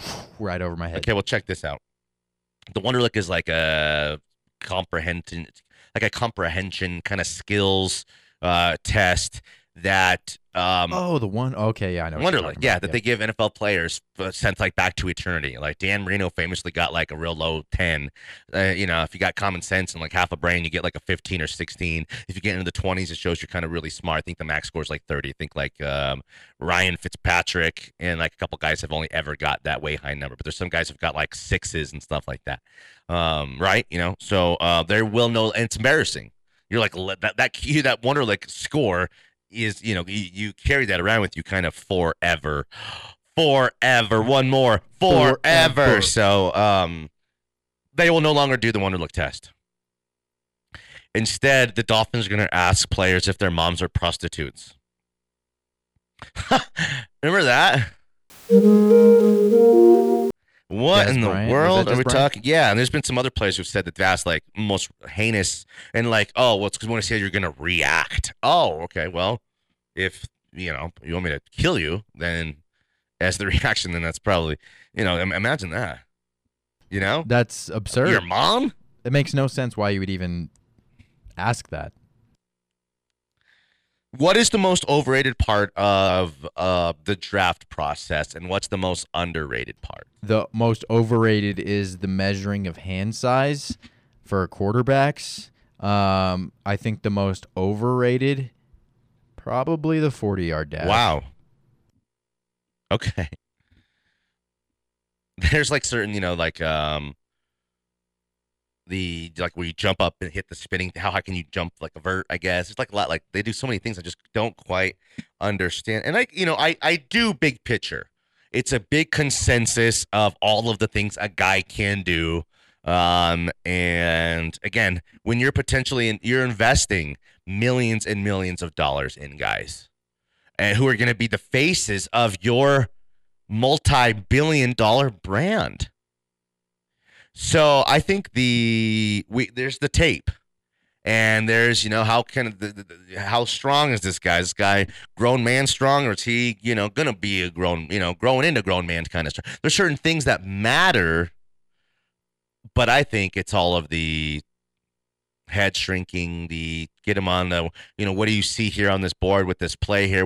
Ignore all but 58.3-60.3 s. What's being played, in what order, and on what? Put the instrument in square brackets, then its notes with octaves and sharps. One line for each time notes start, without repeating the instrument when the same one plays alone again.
[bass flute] G3 [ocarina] A#4
[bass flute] G#3 [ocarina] G#4
[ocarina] A#4
G#4
[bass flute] A#3 [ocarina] A#4
[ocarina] F4
G4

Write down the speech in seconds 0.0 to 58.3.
right over my head. Okay, well, check this out. The Wonderlic is like a comprehension, like a comprehension kind of skills uh, test that um, Oh, the one. Okay, yeah, I know. Wonderland yeah, that they give NFL players uh, since like back to eternity. Like Dan Marino famously got like a real low ten. Uh, you know, if you got common sense and like half a brain, you get like a fifteen or sixteen. If you get into the twenties, it shows you're kind of really smart. I think the max score is like thirty. I think like um, Ryan Fitzpatrick and like a couple guys have only ever got that way high number, but there's some guys who've got like sixes and stuff like that. Um, right? You know, so uh, they will know, and it's embarrassing. You're like that that key that Wonderlic score is you know you, you carry that around with you kind of forever. Forever. One more. Forever, Forever. so um they will no longer do the Wonderlic test. Instead the dolphins are going to ask players if their moms are prostitutes. Remember that?